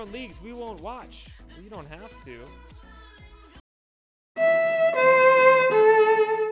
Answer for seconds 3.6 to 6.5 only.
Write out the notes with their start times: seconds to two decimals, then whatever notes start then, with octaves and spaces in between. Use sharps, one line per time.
4.38 E5
4.95 C5
5.72 A4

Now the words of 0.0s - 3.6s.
own leagues, we won't watch. We don't have to.